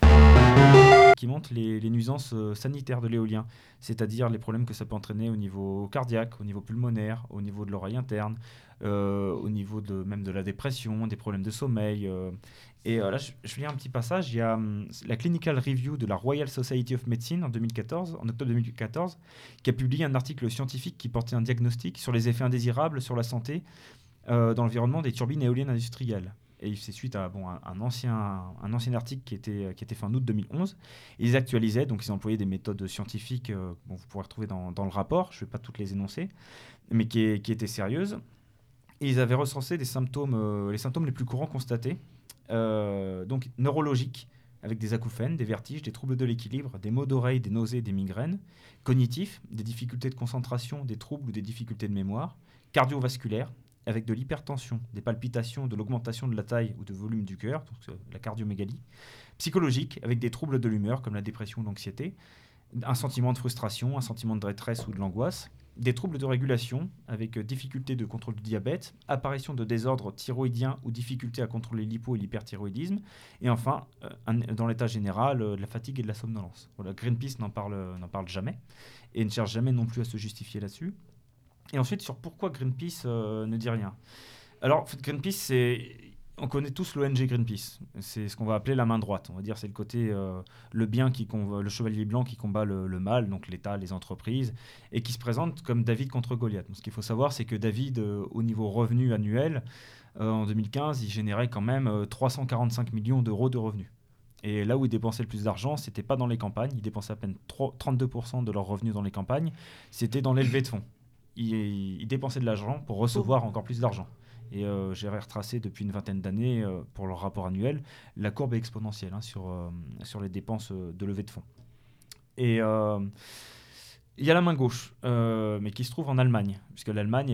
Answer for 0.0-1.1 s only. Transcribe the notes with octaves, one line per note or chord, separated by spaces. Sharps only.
D2
B2
C#3
G4
F5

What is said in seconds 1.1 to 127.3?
qui montre les, nuisances euh, sanitaires de l'éolien, c'est-à-dire les problèmes que ça peut entraîner au niveau cardiaque, au niveau pulmonaire, au niveau de l'oreille interne, euh, au niveau de, même de la dépression, des problèmes de sommeil. Euh. Et là, je, je, lire un petit passage. Il y a hum, la Clinical Review de la Royal Society of Medicine en 2014, en octobre 2014, qui a publié un article scientifique qui portait un diagnostic sur les effets indésirables sur la santé dans l'environnement des turbines éoliennes industrielles et c'est suite à bon, un, ancien, un ancien article qui était, qui était fait en août 2011. Ils actualisaient, donc ils employaient des méthodes scientifiques, euh, bon, vous pourrez retrouver dans, dans, le rapport, je ne vais pas toutes les énoncer, mais qui, qui étaient sérieuses. Ils avaient recensé des symptômes, euh, les symptômes les plus courants constatés, euh, donc neurologiques, avec des acouphènes, des vertiges, des troubles de l'équilibre, des maux d'oreille, des nausées, des migraines, cognitifs, des difficultés de concentration, des troubles ou des difficultés de mémoire, cardiovasculaires, avec de l'hypertension, des palpitations, de l'augmentation de la taille ou de volume du cœur, euh, la cardiomégalie, psychologique, avec des troubles de l'humeur comme la dépression ou l'anxiété, un sentiment de frustration, un sentiment de détresse ou de l'angoisse, des troubles de régulation avec euh, difficulté de contrôle du diabète, apparition de désordres thyroïdiens ou difficulté à contrôler l'hypo et l'hyperthyroïdisme, et enfin, euh, dans l'état général, de la fatigue et de la somnolence. Greenpeace n'en parle, parle jamais et ne cherche jamais non plus à se justifier là-dessus. Et ensuite, sur pourquoi Greenpeace euh, ne dit rien. Alors, Greenpeace. On connaît tous l'ONG Greenpeace. C'est ce qu'on va appeler la main droite. On va dire c'est le côté euh, le bien qui le chevalier blanc qui combat le, mal, donc l'État, les entreprises, et qui se présente comme David contre Goliath. ce qu'il faut savoir, c'est que David, euh, au niveau revenu annuel, en 2015, il générait quand même 345 millions d'euros de revenus. Et là où ils dépensaient le plus d'argent, c'était pas dans les campagnes. Ils dépensaient à peine 32% de leurs revenus dans les campagnes. C'était dans l'élevé de fonds il, dépensait de l'argent pour recevoir encore plus d'argent. Et euh, j'ai retracé depuis une vingtaine d'années, euh, pour leur rapport annuel, la courbe exponentielle hein, sur, euh, sur les dépenses de levée de fonds. Et il y a la main gauche, mais qui se trouve en Allemagne, puisque l'Allemagne est